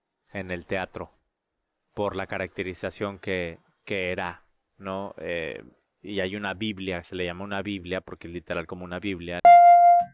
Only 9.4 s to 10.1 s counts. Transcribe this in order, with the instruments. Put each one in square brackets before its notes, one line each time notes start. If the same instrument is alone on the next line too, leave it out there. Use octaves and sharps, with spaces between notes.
[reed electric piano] F5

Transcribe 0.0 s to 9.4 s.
en el teatro por la caracterización que, que era, ¿no? Eh, y hay una Biblia, se le llama una Biblia porque es literal como una Biblia,